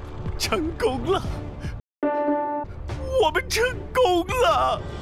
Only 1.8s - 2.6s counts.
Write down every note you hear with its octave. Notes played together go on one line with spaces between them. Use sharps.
D4
D4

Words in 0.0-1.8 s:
成功了，